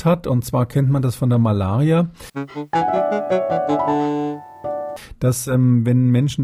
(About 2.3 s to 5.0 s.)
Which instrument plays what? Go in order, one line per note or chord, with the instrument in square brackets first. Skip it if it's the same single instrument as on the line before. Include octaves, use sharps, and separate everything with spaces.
[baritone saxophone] C#3
D3
[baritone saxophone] E3 [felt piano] G#5
[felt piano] F#5
E5
[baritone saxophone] F#3 [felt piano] D5 F#5
[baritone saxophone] G#3
[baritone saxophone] F#3 [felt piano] C#5 E5
[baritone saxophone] E3 [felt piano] D5 F#5
[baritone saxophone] D3 [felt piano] E5 G#5
[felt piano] B5
[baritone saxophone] D3 [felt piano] F#5 A5
[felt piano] D5 F#5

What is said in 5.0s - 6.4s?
dass ähm, wenn Menschen